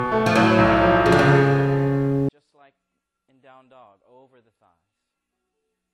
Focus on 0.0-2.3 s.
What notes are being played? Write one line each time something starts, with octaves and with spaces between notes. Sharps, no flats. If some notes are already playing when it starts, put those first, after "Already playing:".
Already playing: B2
A3
F3
A2 F#3
B1
F3
C#3 F3
D3
C#3